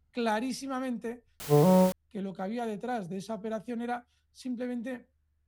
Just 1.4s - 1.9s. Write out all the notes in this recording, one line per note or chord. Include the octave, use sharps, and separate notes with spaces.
D3
F#3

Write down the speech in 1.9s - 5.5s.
que lo que había detrás de esa operación era simplemente